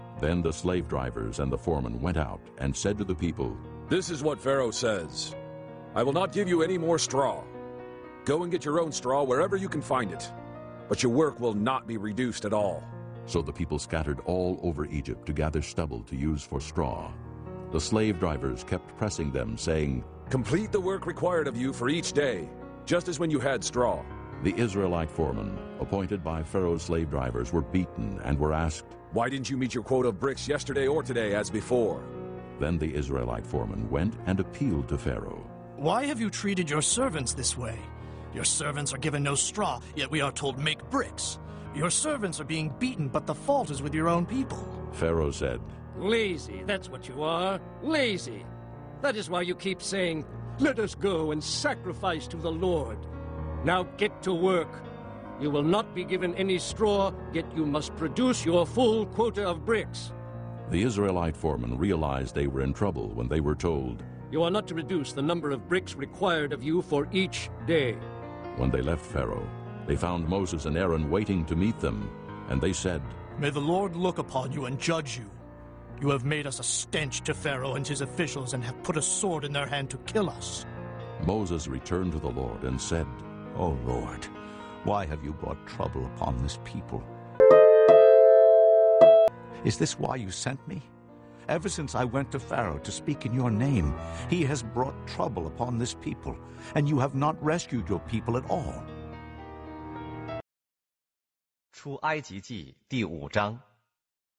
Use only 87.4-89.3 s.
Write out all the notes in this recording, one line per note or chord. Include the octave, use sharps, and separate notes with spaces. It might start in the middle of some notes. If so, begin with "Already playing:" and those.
Already playing: A4 C5
D#5
E5
E5